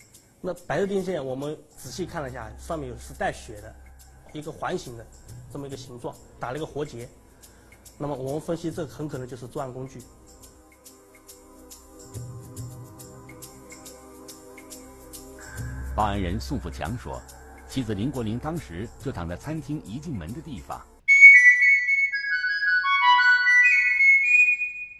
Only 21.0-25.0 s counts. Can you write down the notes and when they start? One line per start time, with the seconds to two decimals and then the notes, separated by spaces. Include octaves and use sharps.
21.08 C#7
21.34 B6
21.61 C#7
21.87 C#7
22.13 G#6
22.31 F#6
22.49 G#6
22.66 F#6
22.84 C#6
23.01 B5
23.18 F#6
23.45 B6
23.64 D#7
23.72 C#7
23.98 C#7
24.23 D#7